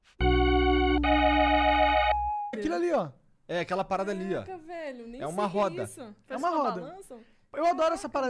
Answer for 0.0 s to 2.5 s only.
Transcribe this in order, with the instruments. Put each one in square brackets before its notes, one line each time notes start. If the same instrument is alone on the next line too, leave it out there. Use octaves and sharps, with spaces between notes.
[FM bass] B1 [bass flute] D4 [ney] F#4 [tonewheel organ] F#5
[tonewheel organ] D#5 F#5 [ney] G#5